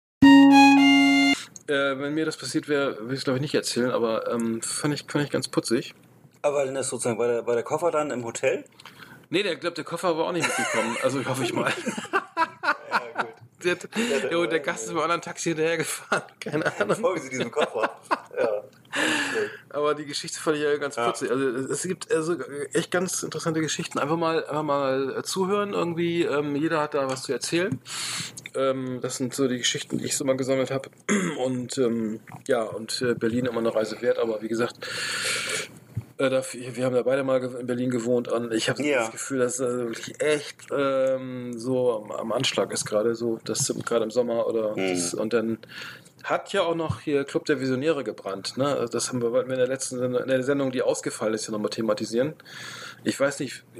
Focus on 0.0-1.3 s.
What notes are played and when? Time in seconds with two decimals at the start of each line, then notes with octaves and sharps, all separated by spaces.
0.22 C#4 A#5
0.52 G#5
0.80 F5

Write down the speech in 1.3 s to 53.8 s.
Äh, wenn mir das passiert wäre, würde ich es glaube ich nicht erzählen. Aber ähm, fand ich fand ich ganz putzig. Aber dann ist sozusagen, war der, war der Koffer dann im Hotel? Nee, der glaubt, der Koffer war auch nicht mitgekommen. Also hoffe ich mal. Ja, gut. Der, jo, der Gast ist mit einem anderen Taxi hinterhergefahren. Keine Ahnung. Folgen Sie diesem Koffer. ja. Aber die Geschichte fand ich ja ganz putzig. Also es gibt also echt ganz interessante Geschichten. Einfach mal, einfach mal äh, zuhören irgendwie. Ähm, jeder hat da was zu erzählen. Ähm, das sind so die Geschichten, die ich so mal gesammelt habe. Und ähm, ja, und äh, Berlin immer eine Reise wert. Aber wie gesagt, wir haben da beide mal in Berlin gewohnt und ich habe Ja. das Gefühl, dass es äh, wirklich echt ähm, so am, am Anschlag ist gerade so, das gerade im Sommer oder das, und dann hat ja auch noch hier Club der Visionäre gebrannt. Ne? Das haben wir, wollten wir in der letzten Sendung, in der Sendung, die ausgefallen ist, ja nochmal thematisieren. Ich weiß nicht,